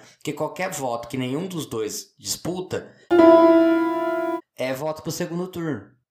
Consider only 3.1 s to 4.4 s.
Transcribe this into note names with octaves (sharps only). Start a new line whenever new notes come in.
F4
E4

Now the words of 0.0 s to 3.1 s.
Porque qualquer voto que nenhum dos dois disputa